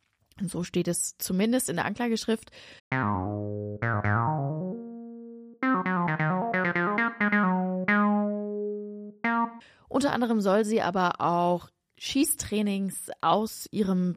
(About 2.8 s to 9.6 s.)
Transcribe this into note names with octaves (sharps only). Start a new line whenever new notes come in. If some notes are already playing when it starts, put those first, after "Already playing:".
C3
G#2
F#2
G#2
A#2
G#2
G#2
A#2
D#3
C#3
D#3
F#3
A#3
C4
F#3
F#3
F3
D#3
D#3
F#3
A#3
F#3
F3
F3
G#3
A#3
G#3
G#3
F#3
G#3
A#3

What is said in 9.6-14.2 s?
Unter anderem soll sie aber auch Schießtrainings aus ihrem